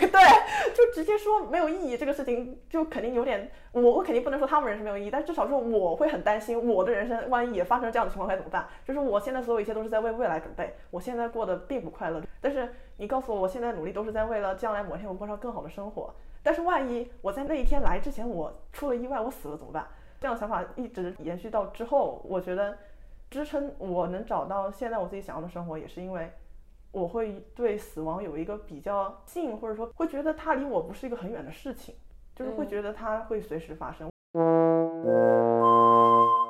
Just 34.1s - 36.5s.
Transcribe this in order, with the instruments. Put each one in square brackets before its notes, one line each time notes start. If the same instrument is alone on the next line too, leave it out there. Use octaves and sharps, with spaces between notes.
[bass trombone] E3
[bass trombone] A#2 [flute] C5
[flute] C6